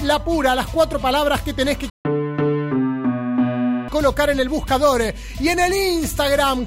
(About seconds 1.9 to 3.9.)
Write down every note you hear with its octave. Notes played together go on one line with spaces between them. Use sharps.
D3
D3
C3
B2
B2